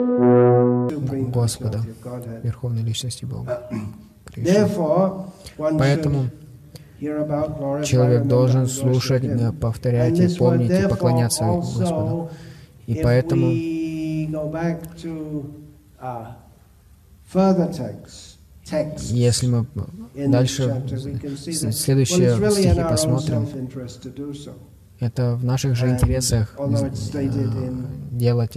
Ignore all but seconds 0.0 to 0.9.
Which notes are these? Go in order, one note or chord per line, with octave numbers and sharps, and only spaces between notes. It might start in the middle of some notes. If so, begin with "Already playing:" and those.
Already playing: B3
B2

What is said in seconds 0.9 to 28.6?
Господа. Верховной Личности Бога. Поэтому человек должен слушать, э, повторять и помнить и поклоняться Господу. И поэтому, uh, если мы дальше следующие стихи посмотрим, это в наших же интересах э, делать